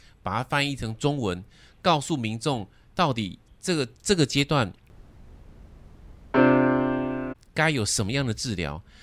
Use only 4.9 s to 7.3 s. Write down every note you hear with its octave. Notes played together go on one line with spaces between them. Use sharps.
C3 C4 D4 F4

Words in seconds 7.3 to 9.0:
该有什么样的治疗。